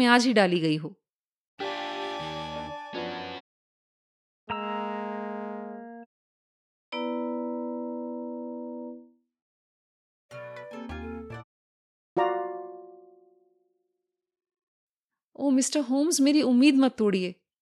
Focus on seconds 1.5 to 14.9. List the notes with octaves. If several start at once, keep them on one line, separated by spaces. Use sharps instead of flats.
D4 F4 G4 D5 G#5 A5
D#2 D#3
D4
F3 B3 C#4 D4 F#4
G#3 A#3 A#5 E6
B3 E4 B4 D5 A#5
B2 F#3 A3 D5 F6
B4
G3 A#3 C4 A4 G#5
D#2 F4 G4 G#5
A4
A#2 E4 D5 F#5 A5 D6
F4 F#4 D5 A#5